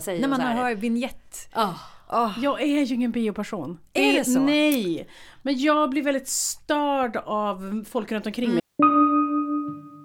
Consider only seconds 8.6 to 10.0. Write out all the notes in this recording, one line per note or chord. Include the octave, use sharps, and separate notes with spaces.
D4 D#6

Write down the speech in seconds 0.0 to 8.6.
sig när man hör vignett. Ah. Jag är ju ingen bioperson. Är det så? Nej. Men jag blir väldigt störd av folk runt omkring mig.